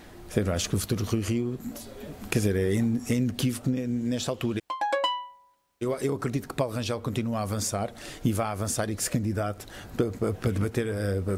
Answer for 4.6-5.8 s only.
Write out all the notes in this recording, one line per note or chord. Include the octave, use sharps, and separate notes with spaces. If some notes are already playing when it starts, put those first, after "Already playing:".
C6
G#5
C#5
B5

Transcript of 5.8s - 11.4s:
Eu, eu acredito que Paulo Rangel continua a avançar e vai avançar e que se candidate para, para- debater, eh,